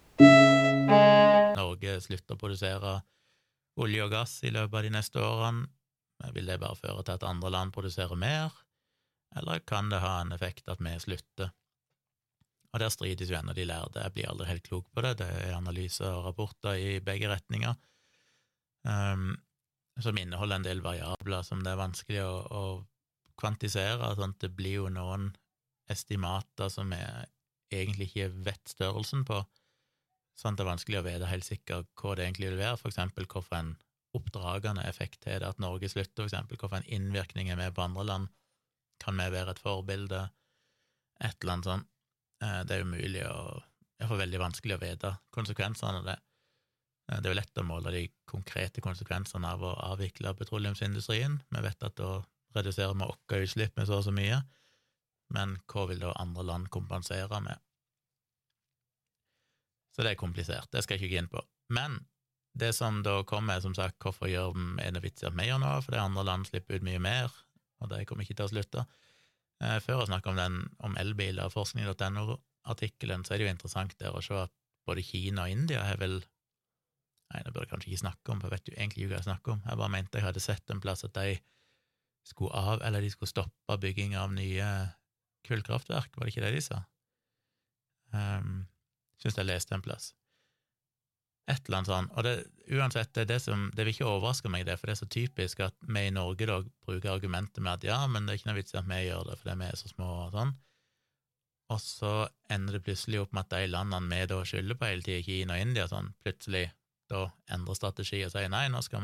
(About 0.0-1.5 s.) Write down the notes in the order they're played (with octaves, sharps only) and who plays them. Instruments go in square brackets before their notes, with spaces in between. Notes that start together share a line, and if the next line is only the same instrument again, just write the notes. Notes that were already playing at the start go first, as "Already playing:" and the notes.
[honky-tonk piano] C#3 [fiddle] E5
[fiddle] G#3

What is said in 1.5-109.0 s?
Norge slutter å produsere olje og gass i løpet av de neste årene, vil det bare føre til at andre land produserer mer? eller kan det ha en effekt at vi slutter? Og der strides jo ennå de lærde, jeg blir aldri helt klok på det, det er analyser og rapporter i begge retninger, um, som inneholder en del variabler som det er vanskelig å, å kvantisere, sånn at det blir jo noen estimater som vi egentlig ikke vet størrelsen på, sånn at det er vanskelig å vite helt sikkert hva det egentlig vil være, eksempel hvorfor en oppdragende effekt er det at Norge slutter, eksempel hvorfor en innvirkning er med på andre land, kan vi være et forbilde? Et eller annet sånt. Eh, det er umulig å er veldig vanskelig å vite konsekvensene av det. Eh, det er jo lett å måle de konkrete konsekvensene av å avvikle petroleumsindustrien. Vi vet at da reduserer vi våre utslipp med så og så mye, men hva vil da andre land kompensere med? Så det er komplisert, det skal jeg ikke gå inn på. Men det som da kommer, er som sagt, hvorfor gjør er det vits i at vi gjør noe, fordi andre land slipper ut mye mer, og det kommer ikke til å slutte. Eh, før jeg snakke om om elbiler og forskning.no-artikkelen, så er det jo interessant der å se at både Kina og India har vel Nei, det burde jeg kanskje ikke snakke om, for jeg vet jo egentlig ikke hva jeg snakker om. Jeg bare mente jeg hadde sett en plass at de skulle av, eller de skulle stoppe bygging av nye kullkraftverk, var det ikke det de sa? Um, Syns jeg leste en plass. Et eller annet sånt. Og det, uansett, det, det, som, det vil ikke overraske meg, det, for det er så typisk at vi i Norge da bruker argumentet med at ja, men det er ikke noe vits i at vi gjør det fordi vi er så små og sånn. Og så ender det plutselig opp med at de landene vi da skylder på hele tida, Kina og India, sånn, plutselig da endrer strategi og sier nei, nå skal